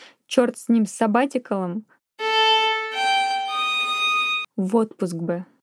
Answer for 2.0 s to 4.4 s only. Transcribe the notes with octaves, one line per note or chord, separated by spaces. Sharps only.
A4
G5
D#6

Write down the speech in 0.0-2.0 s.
Черт с ним с сабатикалом,